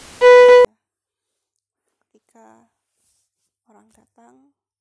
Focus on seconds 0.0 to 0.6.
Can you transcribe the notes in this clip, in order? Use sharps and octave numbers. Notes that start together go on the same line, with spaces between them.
B4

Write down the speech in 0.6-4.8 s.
ya. Ketika orang datang